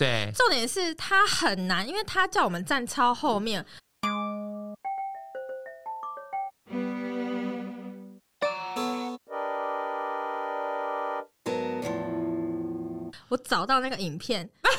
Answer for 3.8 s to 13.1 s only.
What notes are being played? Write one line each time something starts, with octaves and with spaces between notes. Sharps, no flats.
G#3 D6
G5
G5
E5
C5
C5
E5
A5
D6
C#5
G5
G3 B3
D5 F#5 A#5
B3 A4 C#5
D4 G4 A#4 B4 D5 D#5
G#2 F#3 B3 A#4 A5
E2 A2 E3 F3